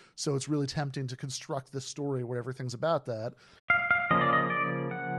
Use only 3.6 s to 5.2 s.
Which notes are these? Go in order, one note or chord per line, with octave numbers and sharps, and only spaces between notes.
F5
F5
C#3 F3 A#3 C#4 D#5
D5
D#5
D5
F#5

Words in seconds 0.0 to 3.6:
so it's really tempting to construct this story where everything's about that.